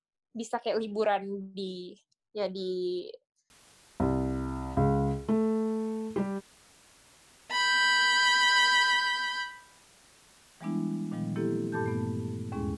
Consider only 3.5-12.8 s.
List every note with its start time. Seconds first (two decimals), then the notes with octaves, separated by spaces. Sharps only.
4.00 C2
4.77 C#2
5.29 A3
6.16 G3 G4
7.52 B5 G6
10.61 E3 G3 G#3 B3 D4 E4
11.12 A#2 D#3 F3 G3 B3
11.36 A#3 C4 E4 G4 A4
11.72 G2 A#2 G4 A4 A5 G6
11.86 A3 B3
12.52 D#2 G#2 G#3 C#4 E4 G#4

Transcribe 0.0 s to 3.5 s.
bisa kayak liburan di ya di